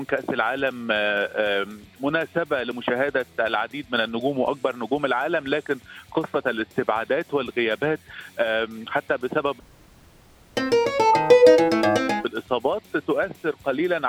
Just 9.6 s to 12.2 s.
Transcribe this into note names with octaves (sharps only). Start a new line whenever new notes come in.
C4
A#4
C#5
A4
D#3
B4
D#4
E3
A3
G#2
C4
G#3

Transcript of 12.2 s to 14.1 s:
الإصابات تؤثر قليلا